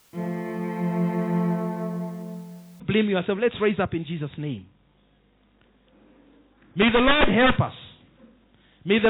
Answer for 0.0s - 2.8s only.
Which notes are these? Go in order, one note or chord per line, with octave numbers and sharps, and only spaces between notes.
F3 A3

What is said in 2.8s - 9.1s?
blame yourself. Let's raise up in jesus name. May the lord help us. May the